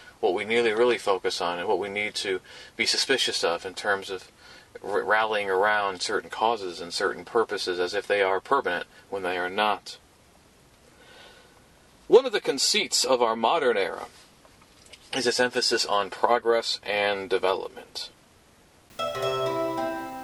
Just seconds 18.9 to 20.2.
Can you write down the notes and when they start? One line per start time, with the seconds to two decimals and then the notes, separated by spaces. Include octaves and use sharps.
18.99 E5
19.15 C3
19.22 E5
19.46 E4
19.78 C4